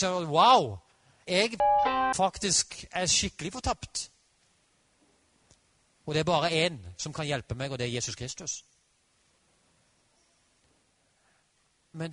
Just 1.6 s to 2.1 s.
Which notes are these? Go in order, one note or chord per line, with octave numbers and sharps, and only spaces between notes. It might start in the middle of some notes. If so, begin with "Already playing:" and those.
Already playing: D5 G#5
C4 G4 C5 G5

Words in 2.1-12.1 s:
faktisk er skikkelig fortapt. Og det er bare én som kan hjelpe meg, og det er Jesus Kristus. Men